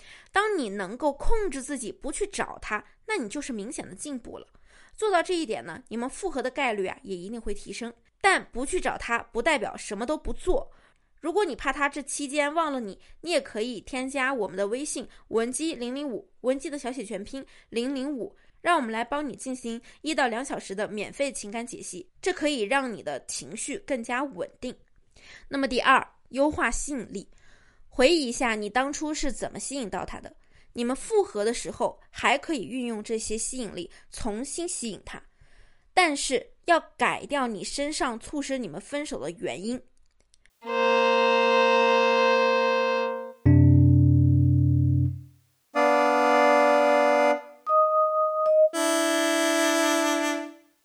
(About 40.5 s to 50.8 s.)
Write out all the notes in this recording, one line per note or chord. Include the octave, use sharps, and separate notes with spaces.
A#3 C5
F#2 C3 D4
B3 D4 D5 F5 D#6
D#5 D#6
D#5
D4 E4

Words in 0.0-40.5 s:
当你能够控制自己不去找他，那你就是明显的进步了。做到这一点呢，你们复合的概率啊也一定会提升。但不去找他，不代表什么都不做。如果你怕他这期间忘了你，你也可以添加我们的微信文姬零零五，文姬的小写全拼零零五，让我们来帮你进行一到两小时的免费情感解析，这可以让你的情绪更加稳定。那么第二，优化吸引力，回忆一下你当初是怎么吸引到他的。你们复合的时候，还可以运用这些吸引力重新吸引他，但是要改掉你身上促使你们分手的原因，